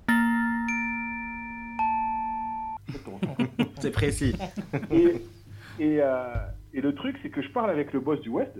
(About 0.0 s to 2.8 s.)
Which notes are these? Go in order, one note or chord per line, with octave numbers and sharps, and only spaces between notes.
A#3 A#5 A6
D7
A5